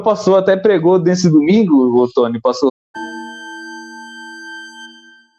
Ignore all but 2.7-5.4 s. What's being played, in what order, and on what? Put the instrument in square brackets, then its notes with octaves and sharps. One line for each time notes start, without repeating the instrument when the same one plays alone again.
[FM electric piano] A#3 E4 A5 [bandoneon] G6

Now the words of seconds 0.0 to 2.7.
pastor até pregou nesse domingo, o Tony, pastor